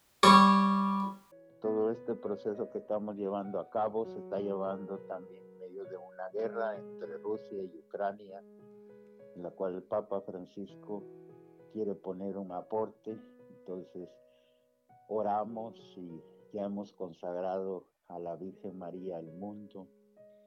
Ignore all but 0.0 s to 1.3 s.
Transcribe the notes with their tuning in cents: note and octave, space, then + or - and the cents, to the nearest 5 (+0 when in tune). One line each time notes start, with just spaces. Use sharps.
G3 +0 C#5 -20 C#6 +0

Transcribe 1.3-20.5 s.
todo este proceso que estamos llevando a cabo se está llevando también en medio de una guerra entre Rusia y Ucrania, en la cual el Papa Francisco quiere poner un aporte, entonces oramos y ya hemos consagrado a la Virgen María al mundo.